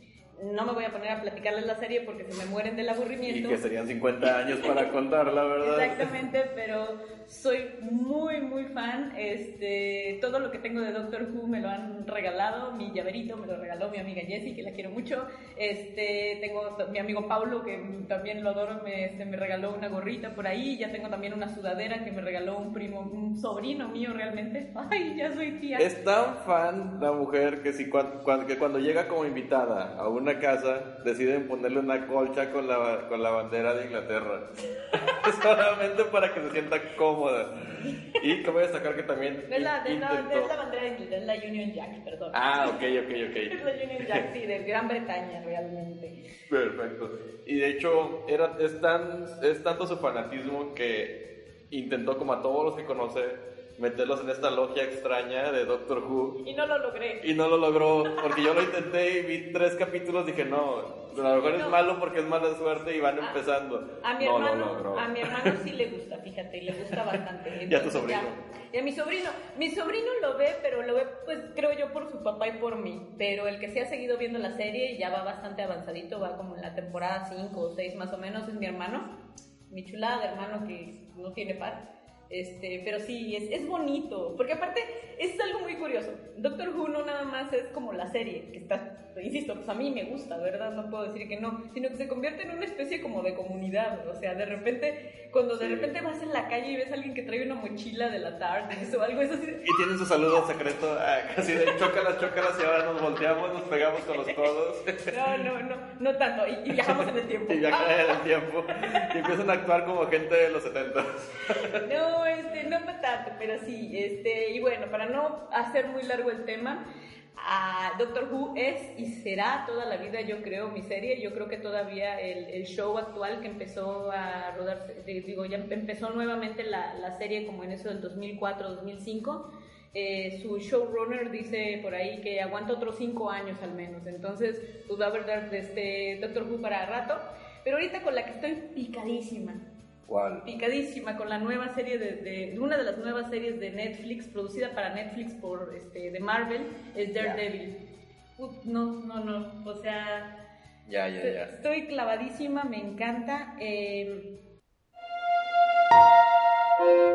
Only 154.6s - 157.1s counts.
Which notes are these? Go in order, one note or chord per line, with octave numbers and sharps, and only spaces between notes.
F5
A#5
F4 C5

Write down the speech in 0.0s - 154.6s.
No me voy a poner a platicarles la serie porque se me mueren del Y aburrimiento. que serían 50 años para contarla, ¿verdad? Exactamente, pero soy muy, muy fan. Este, todo lo que tengo de Doctor Who me lo han regalado. Mi llaverito me lo regaló mi amiga Jessie, que la quiero mucho. Este, tengo mi amigo Pablo, que también lo adoro, me, este, me regaló una gorrita por ahí. Ya tengo también una sudadera que me regaló un primo, un sobrino mío realmente. Ay, ya soy tía. Es tan fan la mujer que, si que cuando llega como invitada a una casa deciden ponerle una colcha con la, con la bandera de Inglaterra. Solamente para que se sienta cómoda. Y cabe destacar que también No es la, in- es la- es bandera de Inglaterra, es la Union Jack, perdón. Ah, ok, ok, Es ok. la Union Jack, sí, de Gran Bretaña realmente. Perfecto. Y de hecho, era, es, tan, es tanto su fanatismo que intentó, como a todos los que conoce, meterlos en esta logia extraña de Doctor Who. Y no lo logré. Y no lo logró, porque yo lo intenté y vi tres capítulos dije, no, a lo mejor es No. malo porque es mala suerte y van A- empezando. A mi, no hermano, a mi hermano sí le gusta, fíjate, y le gusta bastante. Y a tu Entonces, sobrino. ya. Y a mi sobrino. Mi sobrino lo ve, pero lo ve, pues creo yo, por su papá y por mí. Pero el que sí ha seguido viendo la serie y ya va bastante avanzadito, va como en la temporada 5 o 6 más o menos, es mi hermano. Mi chulada de hermano que no tiene par. Este, pero sí, es, es bonito, porque aparte es algo muy curioso. Doctor Who no nada más es como la serie, que está, insisto, pues a mí me gusta, ¿verdad? No puedo decir que no, sino que se convierte en una especie como de comunidad, o sea, de repente, cuando de Sí. repente vas en la calle y ves a alguien que trae una mochila de la TARDIS o algo, es así, Y tienen su saludo secreto, ah, casi de chócalas, chócalas y ahora nos volteamos, nos pegamos con los codos no, no, no, no tanto, y, y viajamos en el tiempo. y viajan en el tiempo y empiezan a actuar como gente de los 70. No, este, no tanto, pero sí, este, y bueno, para no hacer muy largo el tema, a Doctor Who es y será toda la vida, yo creo, mi serie. Yo creo que todavía el, el show actual que empezó a rodarse, de- digo, ya empezó nuevamente la, la serie como en eso del 2004-2005. Eh, su showrunner dice por ahí que aguanta otros cinco años al menos. Entonces, pues va a haber este Doctor Who para rato. Pero ahorita con la que estoy picadísima, ¿Cuál? picadísima con la nueva serie de, de- una de las nuevas series de Netflix producida para Netflix por este de Marvel es Daredevil. No, no, no, o sea, Ya, ya, ya. estoy clavadísima, me encanta. eh,